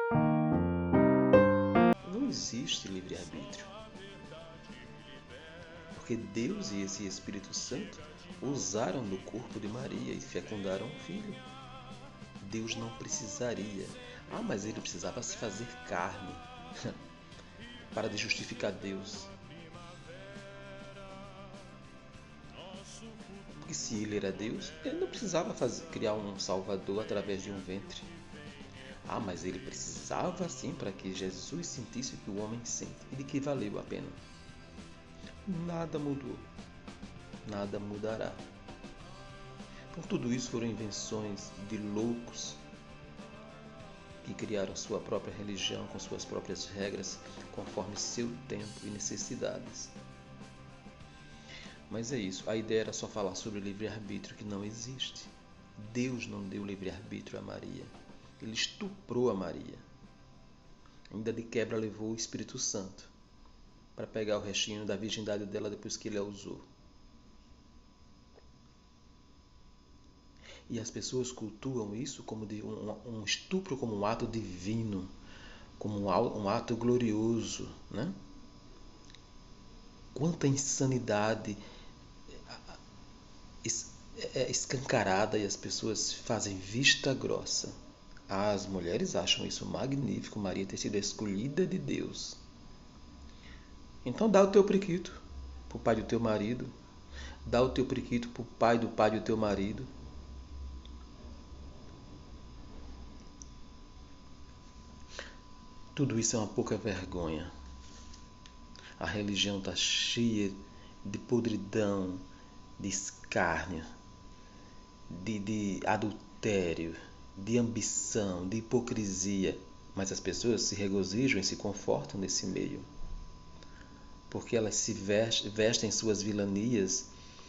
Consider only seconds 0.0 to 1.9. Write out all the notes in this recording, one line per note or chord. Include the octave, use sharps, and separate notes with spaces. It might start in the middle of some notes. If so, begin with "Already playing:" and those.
Already playing: A#4
D#3 A#3
F2
C3 G3 D#4
G2 C5
F3 A#3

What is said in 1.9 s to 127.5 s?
não existe livre-arbítrio. Porque Deus e esse Espírito Santo usaram do corpo de Maria e fecundaram o filho. Deus não precisaria. Ah, mas ele precisava se fazer carne para de justificar Deus. Porque se ele era Deus, ele não precisava fazer, criar um Salvador através de um ventre. Ah, mas ele precisava sim para que Jesus sentisse o que o homem sente e de que valeu a pena. Nada mudou. Nada mudará. Por tudo isso foram invenções de loucos que criaram sua própria religião com suas próprias regras, conforme seu tempo e necessidades. Mas é isso, a ideia era só falar sobre livre-arbítrio que não existe. Deus não deu livre-arbítrio a Maria ele estuprou a Maria. Ainda de quebra levou o Espírito Santo para pegar o restinho da virgindade dela depois que ele a usou. E as pessoas cultuam isso como de um, um estupro como um ato divino, como um, um ato glorioso, né? Quanta insanidade escancarada e as pessoas fazem vista grossa. As mulheres acham isso magnífico, Maria ter sido escolhida de Deus. Então dá o teu priquito pro pai do teu marido, dá o teu priquito pro pai do pai do teu marido. Tudo isso é uma pouca vergonha. A religião está cheia de podridão, de escárnio, de, de adultério, de ambição, de hipocrisia. Mas as pessoas se regozijam e se confortam nesse meio. Porque elas se vestem suas vilanias